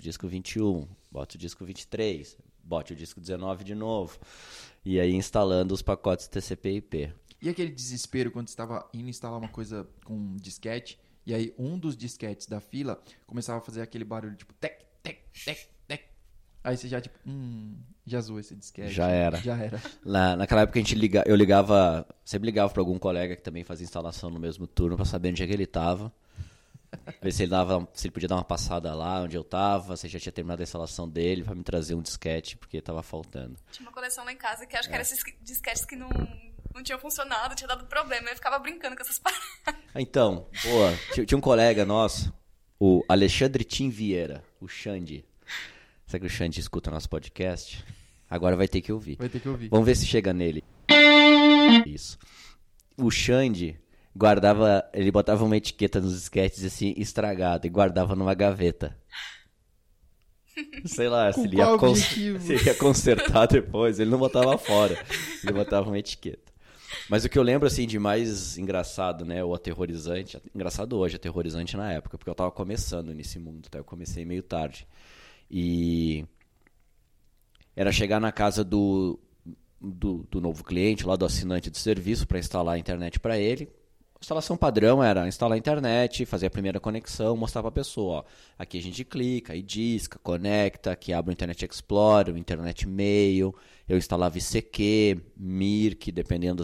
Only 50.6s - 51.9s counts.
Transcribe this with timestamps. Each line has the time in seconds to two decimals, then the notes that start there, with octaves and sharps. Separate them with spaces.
50.91 D4
51.68 A#3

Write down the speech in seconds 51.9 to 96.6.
isso. O Xande guardava, ele botava uma etiqueta nos esquetes assim, estragado, e guardava numa gaveta. Sei lá, se ele, ia se ele ia consertar depois, ele não botava fora, ele botava uma etiqueta. Mas o que eu lembro assim de mais engraçado, né, ou aterrorizante, engraçado hoje, aterrorizante na época, porque eu tava começando nesse mundo, tá? Eu comecei meio tarde. E era chegar na casa do, do, do novo cliente, lá do assinante do serviço, para instalar a internet para ele. Instalação padrão era instalar a internet, fazer a primeira conexão, mostrar para a pessoa. Ó, aqui a gente clica, aí disca, conecta, aqui abre o Internet Explorer, o Internet Mail. Eu instalava ICQ, Mirk, dependendo